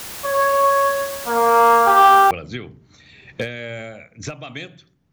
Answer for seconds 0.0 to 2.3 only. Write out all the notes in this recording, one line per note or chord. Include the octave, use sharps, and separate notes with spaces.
C#5
A#3
G4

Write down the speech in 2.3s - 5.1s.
Brasil, é desabamento